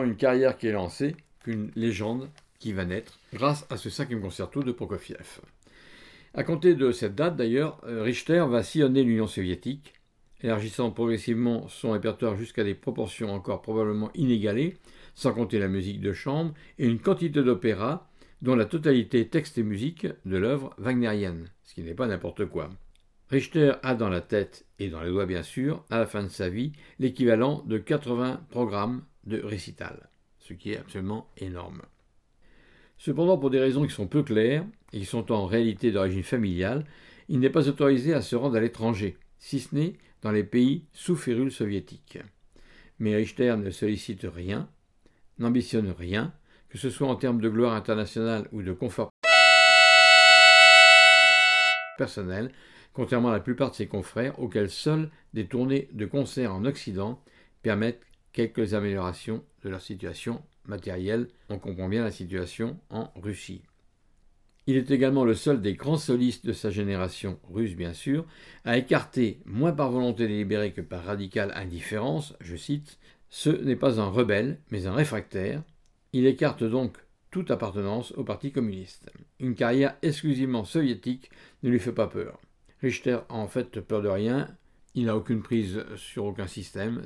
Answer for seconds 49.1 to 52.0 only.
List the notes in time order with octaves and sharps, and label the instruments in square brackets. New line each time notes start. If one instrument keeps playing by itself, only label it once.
[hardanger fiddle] E5 F#5